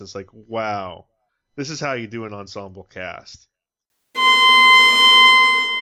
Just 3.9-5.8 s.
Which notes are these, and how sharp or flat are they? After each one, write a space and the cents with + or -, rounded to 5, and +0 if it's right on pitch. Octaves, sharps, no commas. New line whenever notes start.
C6 -20